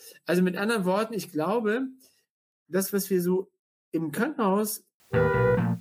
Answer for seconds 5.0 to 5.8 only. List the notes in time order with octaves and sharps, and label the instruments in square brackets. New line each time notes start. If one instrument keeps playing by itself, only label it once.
[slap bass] D#2 A2 [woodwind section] G4 A#4 B4
[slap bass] B1 A#2
A#2 F3 A3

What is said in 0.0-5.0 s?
also mit anderen Worten, ich glaube, das, was wir so im Krankenhaus